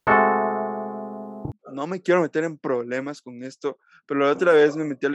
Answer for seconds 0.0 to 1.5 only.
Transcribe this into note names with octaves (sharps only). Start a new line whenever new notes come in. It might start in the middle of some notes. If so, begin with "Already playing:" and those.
C3 G#3 A3 F#4 A4